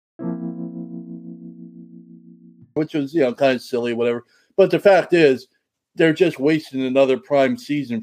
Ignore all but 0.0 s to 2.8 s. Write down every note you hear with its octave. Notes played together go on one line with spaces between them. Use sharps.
F3 A#3 C4 E4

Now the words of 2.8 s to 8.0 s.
which was you know kind of silly, whatever. But the fact is, they're just wasting another prime season